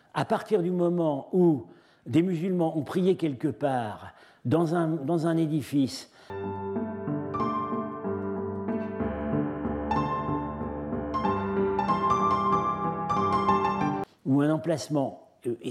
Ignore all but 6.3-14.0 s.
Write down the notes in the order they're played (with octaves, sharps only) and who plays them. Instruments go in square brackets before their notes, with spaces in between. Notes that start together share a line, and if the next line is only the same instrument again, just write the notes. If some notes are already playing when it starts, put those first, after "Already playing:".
Already playing: [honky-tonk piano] G2 A5
G2
A3
D3
D6
A3 C6
A3
G2
G2
A3
D2
D3
D2
A5
D3 C6
D3
D2
D2
C6
G2 A5
G3
A5
E3 C6
D6
G2
C6
E3 D6
E3
D6
G2 C6
C6
G3 A5
A5
D3 G5